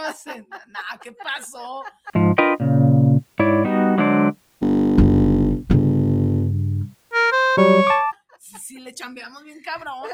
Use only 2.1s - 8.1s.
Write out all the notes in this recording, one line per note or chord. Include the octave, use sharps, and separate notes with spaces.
G#2 F3
D4 F4 A#4 B4 D#5 G5
A#2 C#3
G#2 E4 C#5 D5
G3 B3 D#4 F#4
D3 F#3 G#3 D4 C5 D5
G1
F#1 D#4
G1 G2 C#3
A#4
C5
F#3 G3 C#5
A5 D6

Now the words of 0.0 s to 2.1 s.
nah, ¿qué pasó?